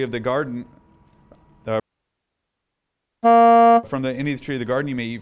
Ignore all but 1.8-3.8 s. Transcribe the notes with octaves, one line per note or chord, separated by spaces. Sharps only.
A#3